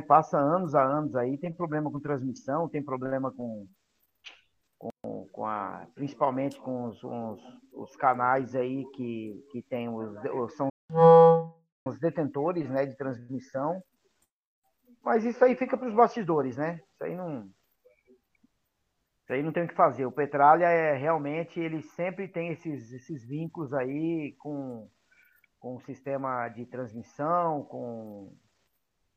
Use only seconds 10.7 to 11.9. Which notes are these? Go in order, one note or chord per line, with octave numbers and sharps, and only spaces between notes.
E3